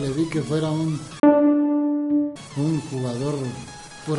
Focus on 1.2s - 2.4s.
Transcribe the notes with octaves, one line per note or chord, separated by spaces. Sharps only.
D4